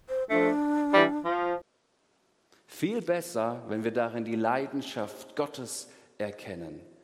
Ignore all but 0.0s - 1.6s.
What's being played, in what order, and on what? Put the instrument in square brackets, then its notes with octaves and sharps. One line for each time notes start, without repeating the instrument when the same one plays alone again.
[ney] C5
[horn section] F3 A3 [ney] D4
[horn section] E3 G3
F3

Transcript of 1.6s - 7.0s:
Viel besser, wenn wir darin die Leidenschaft Gottes erkennen.